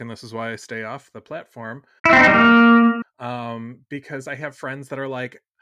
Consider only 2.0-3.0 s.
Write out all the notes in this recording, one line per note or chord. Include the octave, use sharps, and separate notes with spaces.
E4
C4
D#4
G3
A#3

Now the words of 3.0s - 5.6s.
um, because i have friends that are like